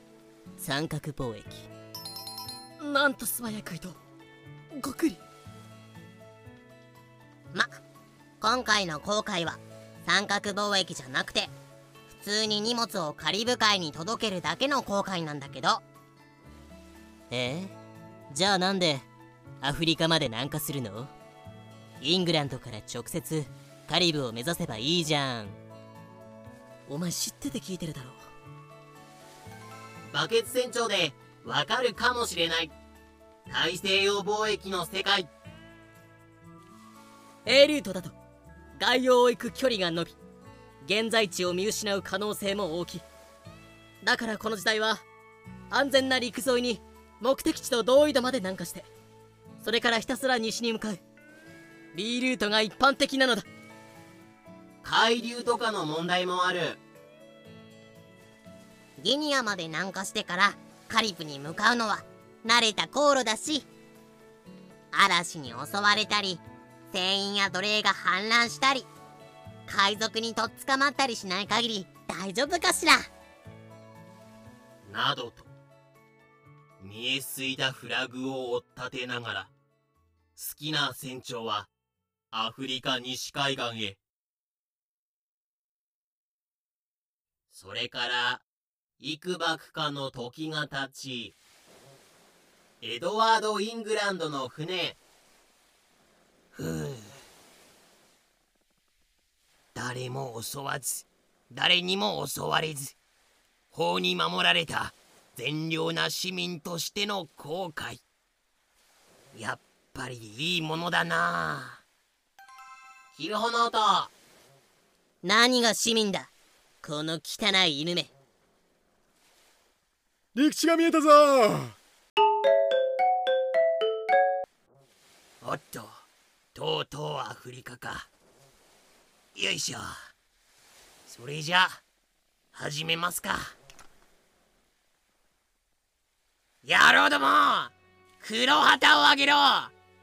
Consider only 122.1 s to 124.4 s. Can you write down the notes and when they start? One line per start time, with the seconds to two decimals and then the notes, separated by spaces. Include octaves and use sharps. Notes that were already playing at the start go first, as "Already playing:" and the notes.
122.17 G#4 A5
122.44 C#5 E5
122.71 C5
122.99 F#5
123.27 C5
123.54 E5
123.81 A4
124.09 C#5 F#5